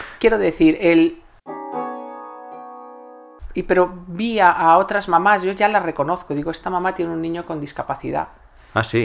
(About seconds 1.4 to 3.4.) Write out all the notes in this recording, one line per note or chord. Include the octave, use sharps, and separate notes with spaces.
C#4 D#4 G4
B3 A4 C#5 G#5
G5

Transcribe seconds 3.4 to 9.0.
y pero vi a, otras mamás, yo ya las reconozco, digo, esta mamá tiene un niño con discapacidad. Ah, sí.